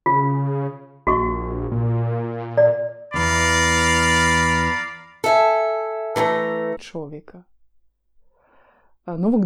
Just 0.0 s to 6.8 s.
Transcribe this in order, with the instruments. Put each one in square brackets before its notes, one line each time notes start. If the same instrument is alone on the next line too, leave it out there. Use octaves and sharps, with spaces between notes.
[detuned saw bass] C#3 [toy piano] F4
[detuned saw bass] A#1 [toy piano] F#4 D#5 C#6
[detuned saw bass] A#2
[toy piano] D5
[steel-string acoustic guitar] E2 E3 [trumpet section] D5 F5 A#5 [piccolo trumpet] B5
[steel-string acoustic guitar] A4 E5 G#5
E3 A3 G#5 A#5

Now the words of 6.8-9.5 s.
čovjeka, novog